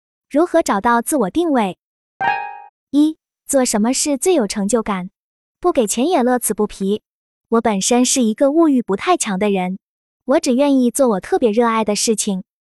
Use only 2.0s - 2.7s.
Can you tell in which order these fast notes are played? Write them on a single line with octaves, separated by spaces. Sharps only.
G5 A#5 G#5